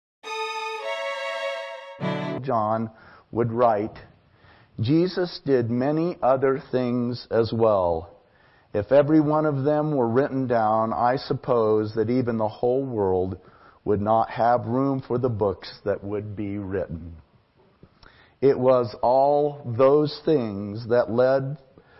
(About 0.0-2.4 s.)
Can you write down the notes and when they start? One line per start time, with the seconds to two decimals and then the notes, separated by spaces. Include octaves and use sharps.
0.25 A4 D#6
0.82 C#5 E5 A#5
1.99 B2 D3 F#3 D4 E4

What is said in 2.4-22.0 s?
John would write, Jesus did many other things as well. If every one of them were written down, I suppose that even the whole world would not have room for the books that would be written. It was all those things that led